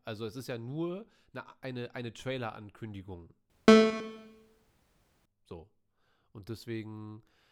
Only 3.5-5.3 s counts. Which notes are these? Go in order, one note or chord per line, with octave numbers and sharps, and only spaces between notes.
A3